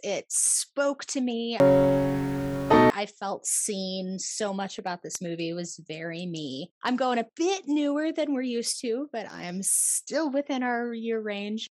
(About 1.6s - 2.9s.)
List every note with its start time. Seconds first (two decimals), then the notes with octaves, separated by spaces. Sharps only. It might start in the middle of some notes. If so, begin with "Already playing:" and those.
Already playing: C#3 F#3 C#4
2.70 B2 A3 D#4 A4 D#5